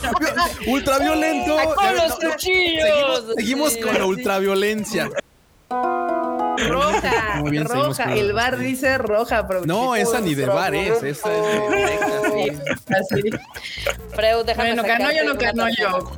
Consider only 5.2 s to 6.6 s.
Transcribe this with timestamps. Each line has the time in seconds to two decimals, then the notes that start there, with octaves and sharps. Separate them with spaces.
5.71 B3
5.83 F4
6.08 E4
6.23 B3
6.39 G#4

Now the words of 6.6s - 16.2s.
roja. Muy bien, seguimos roja. El bar dice roja. pero No, esa ni de bar es, esa es de Así. Freud, déjame Bueno, Canoyo no Canoyo.